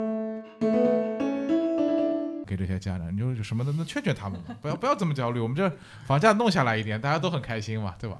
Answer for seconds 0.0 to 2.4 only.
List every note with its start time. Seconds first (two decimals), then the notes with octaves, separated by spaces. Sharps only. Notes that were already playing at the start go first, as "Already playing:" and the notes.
Already playing: A3
0.61 A3
0.73 B3
0.85 A3
1.20 C#4
1.49 E4
1.78 D4
1.88 E4
1.98 D4